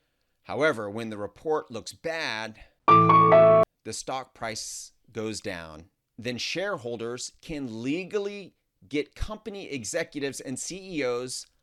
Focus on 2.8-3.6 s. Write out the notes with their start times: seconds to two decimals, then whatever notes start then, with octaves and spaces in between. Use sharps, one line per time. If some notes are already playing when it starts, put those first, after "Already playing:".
2.88 A2 E3 A3 D6
3.09 C#6
3.32 E5